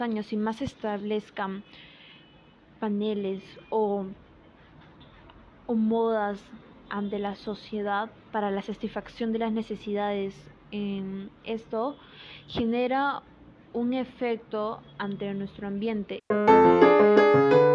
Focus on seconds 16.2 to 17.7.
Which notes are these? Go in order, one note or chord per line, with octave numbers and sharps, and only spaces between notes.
G#3
F2 A4
F3
D4 G#4
G#3
D4 G#4
C#3
D3 B4